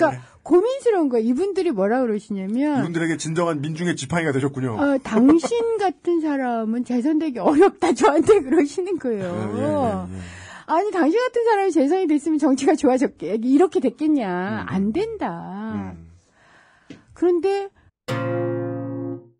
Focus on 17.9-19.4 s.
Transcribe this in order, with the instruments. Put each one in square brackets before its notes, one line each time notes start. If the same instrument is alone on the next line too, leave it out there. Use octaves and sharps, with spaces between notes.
[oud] A#2 C#3 F3